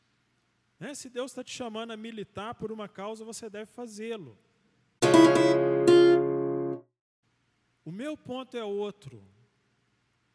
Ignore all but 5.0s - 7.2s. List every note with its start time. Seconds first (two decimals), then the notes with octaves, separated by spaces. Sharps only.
5.02 C#3 F3 G#3 F4
5.14 E4
5.24 C#4
5.35 E4
5.87 F4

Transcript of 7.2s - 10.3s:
O meu ponto é outro.